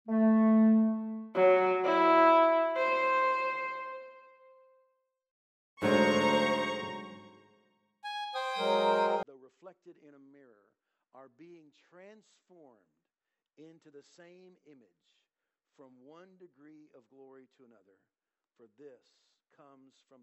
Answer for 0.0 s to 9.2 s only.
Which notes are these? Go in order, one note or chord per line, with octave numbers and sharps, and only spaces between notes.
A3
F#3
E4
C5
D2 G#2 F#3 G#3 C5 A#5 C#6
G#5
C5 G5 D#6
F#3 G#3 A#4